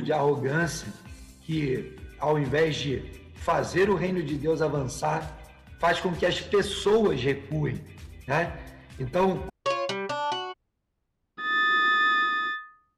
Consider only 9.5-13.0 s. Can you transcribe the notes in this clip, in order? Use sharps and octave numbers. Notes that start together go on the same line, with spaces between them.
F4 C#5
G3
D4
F#4
D#6 A6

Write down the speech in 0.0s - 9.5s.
de arrogância, que ao invés de fazer o reino de Deus avançar, faz com que as pessoas recuem, né? Então